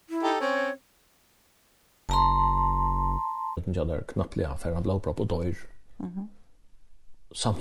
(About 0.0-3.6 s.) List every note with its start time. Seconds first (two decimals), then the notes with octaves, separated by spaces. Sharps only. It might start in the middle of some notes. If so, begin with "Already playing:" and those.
0.10 E4
0.23 D#4 G4 A4
0.40 C4 C#4 C#5
2.09 F#1 A5 A#5 C6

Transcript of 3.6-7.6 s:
at den jadar knappliga for han blåpropp og døyr. Mm -hmm. Samt